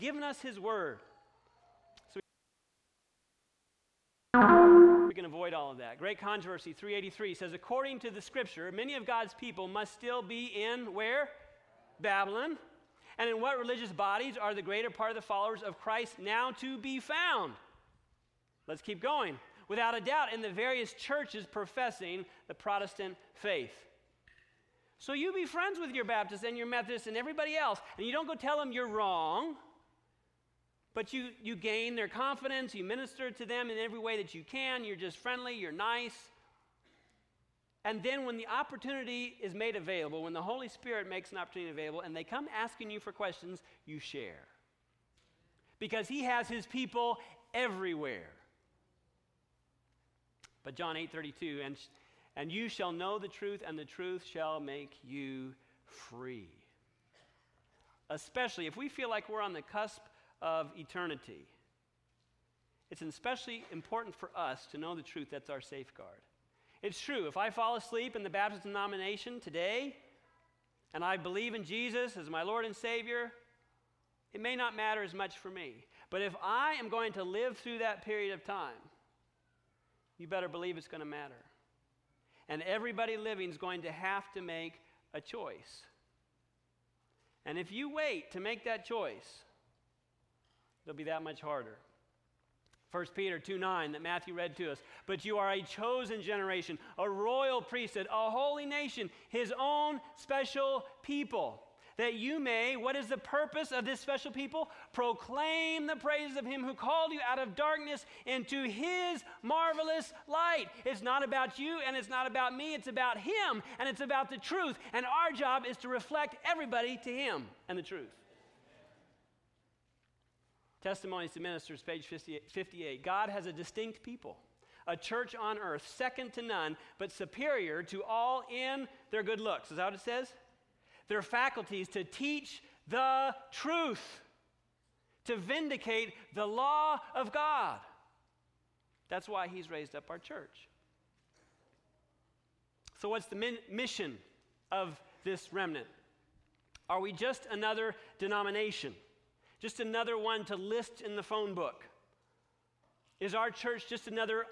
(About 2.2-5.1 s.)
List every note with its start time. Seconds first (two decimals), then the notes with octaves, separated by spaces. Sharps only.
4.34 B3
4.41 G#3
4.49 F4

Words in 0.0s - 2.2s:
given us His word so